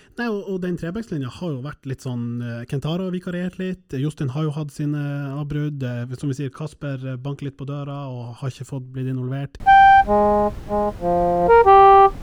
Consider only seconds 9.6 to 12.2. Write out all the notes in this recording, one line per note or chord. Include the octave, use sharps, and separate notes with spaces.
G5
G#3
G#3
F3
A#4
G4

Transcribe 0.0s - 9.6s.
Nei, og, og den trebackslinja har jo vært litt sånn eh, Kentara har vikariert litt, Jostein har jo hatt sine avbrudd. eh, Som vi sier, Kasper eh, banker litt på døra og har ikke fått blitt involvert.